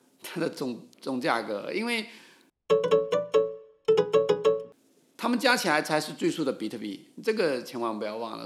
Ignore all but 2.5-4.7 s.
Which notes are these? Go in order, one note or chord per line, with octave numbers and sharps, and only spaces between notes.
A4 C#5
B4
A4 C#5
B4 D5
A4 C#5
A4
G#4 B4
A4 C#5
G#4 B4
A4 C#5